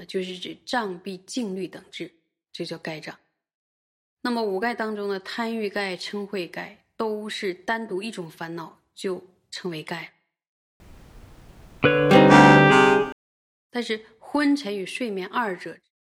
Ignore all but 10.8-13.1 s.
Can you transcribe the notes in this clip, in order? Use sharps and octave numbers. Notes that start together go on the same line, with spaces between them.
D3 B4 C#5
G3 C4 D#4
D2 G4
C3 G#4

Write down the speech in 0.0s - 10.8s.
就是指障蔽净律等质，这叫盖障。那么五盖当中的贪欲盖、嗔恚盖。都是单独一种烦恼就称为盖，